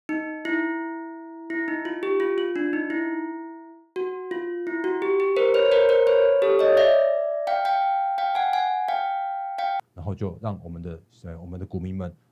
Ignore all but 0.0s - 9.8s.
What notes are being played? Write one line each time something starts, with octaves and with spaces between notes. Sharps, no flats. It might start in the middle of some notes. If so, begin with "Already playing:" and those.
D#4
E4
E4
D#4
F4
G4
F4
F4
D4
D#4
E4
F#4
F4
E4
F#4
G4
G4
A#4 C5
B4 C#5
A#4 C5
A#4 C5
B4 C#5
G4 A4
C#5 D#5
D5 E5
F5 G5
F5 G5
F5 G5
F#5 G#5
F#5 G#5
F5 G5
F5 G5